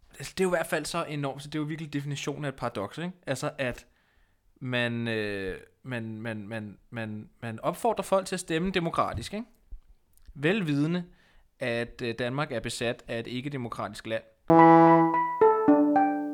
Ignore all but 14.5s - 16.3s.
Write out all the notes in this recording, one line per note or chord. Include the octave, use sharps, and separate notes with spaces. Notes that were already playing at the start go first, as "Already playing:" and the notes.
Already playing: E3
B5
B5
B5
A4
D4
G5